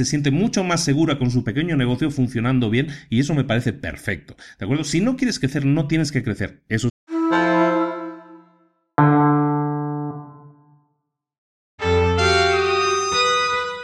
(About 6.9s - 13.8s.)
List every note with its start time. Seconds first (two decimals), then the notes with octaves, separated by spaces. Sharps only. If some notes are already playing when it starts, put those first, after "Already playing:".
7.09 E4
7.32 F3
8.98 D3
11.80 F2 G3 A4
12.18 F#4 G4 F5
12.54 D#6
13.12 B4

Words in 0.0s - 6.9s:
siente mucho más segura con su pequeño negocio funcionando bien y eso me parece perfecto. ¿De acuerdo? Si no quieres crecer, no tienes que crecer. Eso